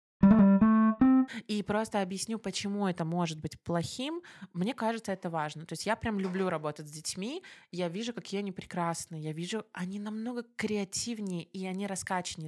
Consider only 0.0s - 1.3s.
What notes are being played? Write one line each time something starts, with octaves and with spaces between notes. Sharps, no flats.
G3
A3
G3
A3
C4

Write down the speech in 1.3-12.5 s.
И просто объясню, почему это может быть плохим. Мне кажется, это важно. То есть я прям люблю работать с детьми. Я вижу, какие они прекрасные. Я вижу, они намного креативнее, и они раскачаннее.